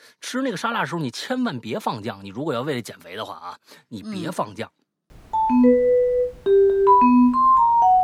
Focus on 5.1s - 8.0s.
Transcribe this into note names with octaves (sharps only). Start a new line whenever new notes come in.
A5
B3
B4
G4
G4
B5
B3
C6
A#5
F#5